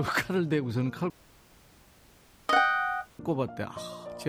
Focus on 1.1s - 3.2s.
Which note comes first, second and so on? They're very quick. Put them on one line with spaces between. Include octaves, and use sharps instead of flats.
D#5 F#5 G5